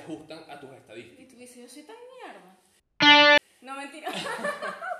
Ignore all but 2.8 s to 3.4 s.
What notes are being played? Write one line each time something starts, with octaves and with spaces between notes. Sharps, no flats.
D4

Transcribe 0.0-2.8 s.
ajustan a tus estadísticas. Y tú dices, yo soy tan mierda.